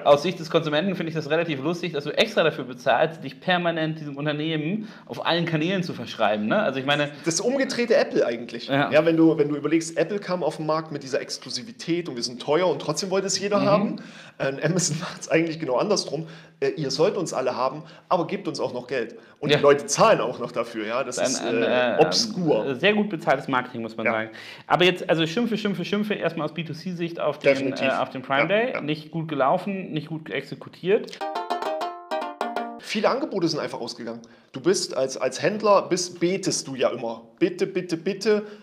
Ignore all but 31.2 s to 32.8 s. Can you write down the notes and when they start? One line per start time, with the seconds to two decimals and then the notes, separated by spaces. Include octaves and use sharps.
31.21 D#4 G4
31.35 F4 A4
31.50 F4 A4
31.62 A4
31.65 D#4 G4
31.81 F4 A4
32.11 D#4 G4
32.21 D4 F4
32.41 A#3 D4
32.56 A#3 D4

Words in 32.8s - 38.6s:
Viele Angebote sind einfach ausgegangen. Du bist als, als Händler, bist, betest du ja immer. Bitte, bitte, bitte,